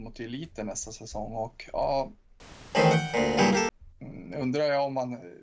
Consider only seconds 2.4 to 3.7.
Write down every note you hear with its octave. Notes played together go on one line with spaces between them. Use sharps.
A1 A2 D#3 E3 C4 B5
F#5 G5
D2 A#2
G2 A#2 C#3 F#3 E4 G4
A#3 G4 A4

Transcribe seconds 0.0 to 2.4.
mot eliten nästa säsong och ja,